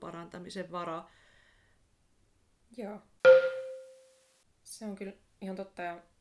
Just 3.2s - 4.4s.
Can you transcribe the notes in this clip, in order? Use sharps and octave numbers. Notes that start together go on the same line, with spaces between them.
C5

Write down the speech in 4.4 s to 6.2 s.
se on kyllä ihan totta ja